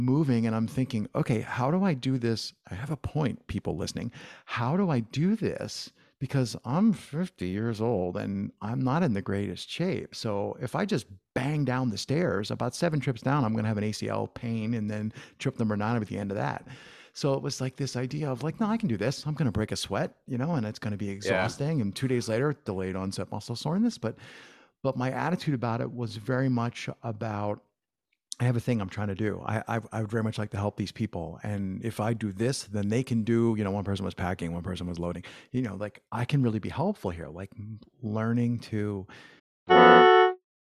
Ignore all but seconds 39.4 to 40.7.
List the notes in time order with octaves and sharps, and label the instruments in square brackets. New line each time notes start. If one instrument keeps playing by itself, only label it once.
[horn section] F#2 F3 B3 F#4 A4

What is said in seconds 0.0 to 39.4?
moving and I'm thinking, okay, how do I do this? I have a point, people listening. How do I do this? Because I'm 50 years old and I'm not in the greatest shape. So if I just bang down the stairs, about seven trips down, I'm going to have an ACL pain and then trip number nine at the end of that. So it was like this idea of like, no, I can do this. I'm going to break a sweat, you know, and it's going to be exhausting. Yeah. And two days later, delayed onset muscle soreness. But, but my attitude about it was very much about I have a thing I'm trying to do. I, I, I would very much like to help these people, and if I do this, then they can do. You know, one person was packing, one person was loading. You know, like I can really be helpful here. Like learning to